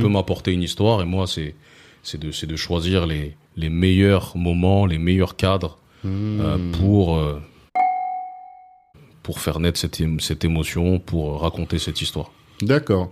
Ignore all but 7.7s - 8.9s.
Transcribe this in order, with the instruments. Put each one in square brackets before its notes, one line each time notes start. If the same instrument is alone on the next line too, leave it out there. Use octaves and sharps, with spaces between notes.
[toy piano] F#5 G5